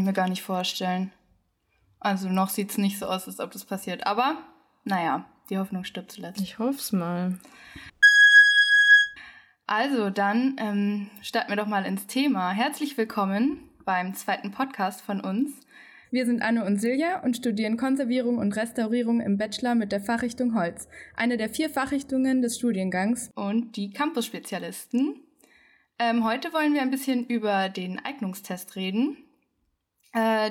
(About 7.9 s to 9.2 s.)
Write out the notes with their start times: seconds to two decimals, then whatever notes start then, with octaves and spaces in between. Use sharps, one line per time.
8.03 G#6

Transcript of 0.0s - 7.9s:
ich mir gar nicht vorstellen. Also noch sieht es nicht so aus, als ob das passiert. Aber naja, die Hoffnung stirbt zuletzt. Ich hoffe es mal.